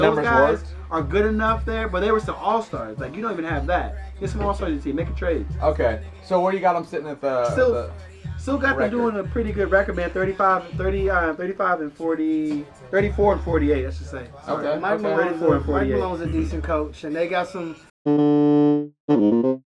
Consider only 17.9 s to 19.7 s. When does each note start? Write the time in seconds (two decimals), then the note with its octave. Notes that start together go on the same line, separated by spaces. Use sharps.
18.06 D3
18.18 D3
19.09 D3
19.15 A#2
19.20 G#2
19.31 A#2
19.43 C3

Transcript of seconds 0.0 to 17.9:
the those numbers guys worked. are good enough there, but they were still all stars. Like you don't even have that. Get some all stars in the team. Make a trade. Okay, so where you got them sitting at the? Still- the Still got Record. them doing a pretty good record, man. 35, 30, uh, 35 and 40, 34 and 48, I should say. Sorry. Okay. Mike, Okay. Malone's 34 a, and Mike Malone's a decent coach, and they got some